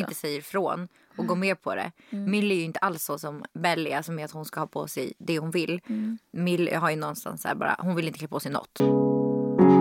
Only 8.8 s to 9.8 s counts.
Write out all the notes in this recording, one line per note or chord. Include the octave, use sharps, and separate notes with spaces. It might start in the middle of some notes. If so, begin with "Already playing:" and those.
Already playing: C#3 G#3 B3
C#3 F#3 C#4 G#4